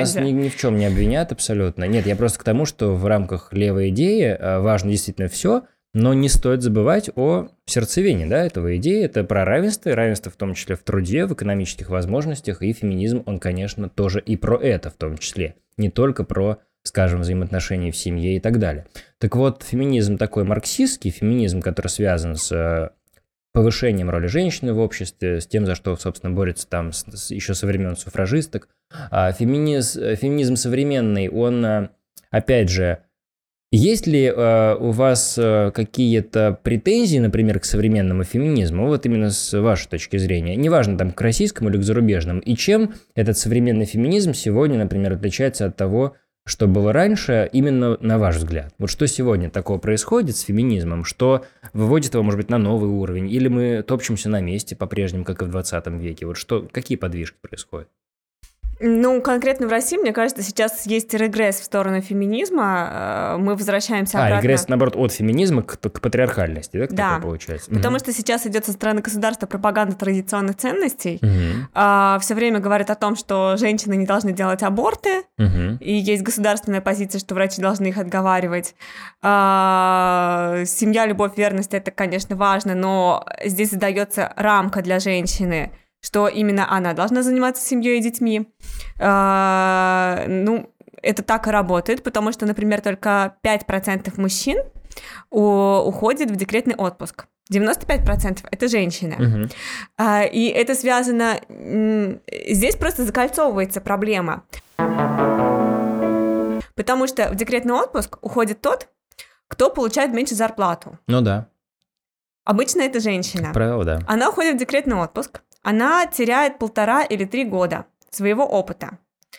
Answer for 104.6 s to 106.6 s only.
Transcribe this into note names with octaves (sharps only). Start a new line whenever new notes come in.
E3 A3
D3
C#3 E4 A4 C#5
B2
A3
E4 A4 C#5
A3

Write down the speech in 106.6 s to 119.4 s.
потому что в декретный отпуск уходит тот, кто получает меньше зарплату. Ну да. Обычно это женщина. Правило, да. Она уходит в декретный отпуск, она теряет полтора или три года своего опыта.